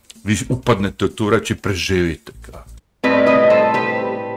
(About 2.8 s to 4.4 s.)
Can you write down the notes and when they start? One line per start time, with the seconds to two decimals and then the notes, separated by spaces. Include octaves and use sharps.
3.04 A2 G3 C4 B4 D#5
3.26 B4 D#5
3.50 A4 C5
3.74 G4 B4